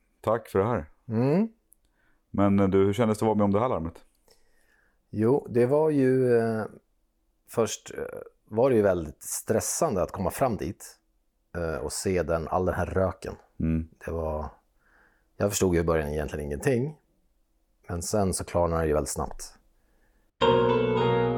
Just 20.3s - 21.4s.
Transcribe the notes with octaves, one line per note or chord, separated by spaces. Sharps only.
B1 B2 F#3 A#3 A#4 C5
A4 B4
B1 B2 F#3 A#3 G#4 A#4